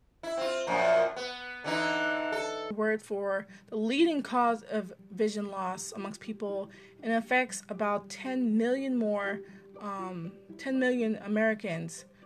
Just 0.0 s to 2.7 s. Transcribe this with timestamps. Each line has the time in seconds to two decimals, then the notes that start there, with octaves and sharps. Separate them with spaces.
0.23 E4
0.37 C4 F4
0.67 F#2 A#2 F3
1.16 B3
1.64 D3 E3 D#4
2.32 A4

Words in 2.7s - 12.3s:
word for the leading cause of vision loss amongst people and affects about 10 million more, um, 10 million Americans